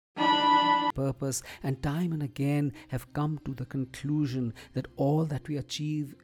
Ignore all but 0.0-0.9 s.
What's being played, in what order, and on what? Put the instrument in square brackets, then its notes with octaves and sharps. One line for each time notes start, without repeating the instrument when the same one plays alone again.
[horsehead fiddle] D4 B5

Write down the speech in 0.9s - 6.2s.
purpose, and time and again have come to the conclusion that all that we achieve